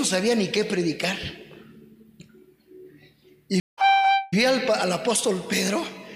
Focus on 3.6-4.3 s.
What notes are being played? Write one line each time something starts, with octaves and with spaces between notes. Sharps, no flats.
G5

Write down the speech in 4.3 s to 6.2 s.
vi al, al apóstol Pedro,